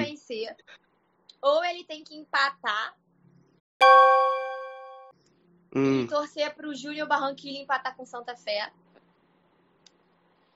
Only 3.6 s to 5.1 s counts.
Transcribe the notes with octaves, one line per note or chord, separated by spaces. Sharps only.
C5 G5 C#6 G6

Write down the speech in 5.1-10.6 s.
hum. e torcer pro Júnior Barranquilla empatar com Santa Fé.